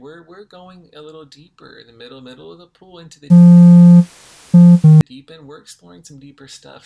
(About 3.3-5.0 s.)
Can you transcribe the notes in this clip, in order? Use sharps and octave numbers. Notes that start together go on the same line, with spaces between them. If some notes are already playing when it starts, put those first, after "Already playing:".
Already playing: F3
F3
D#3